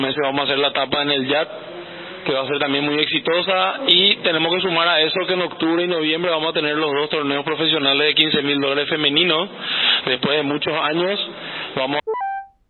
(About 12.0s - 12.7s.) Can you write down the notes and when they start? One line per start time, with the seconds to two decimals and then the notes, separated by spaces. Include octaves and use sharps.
12.07 A4
12.14 B5
12.21 G5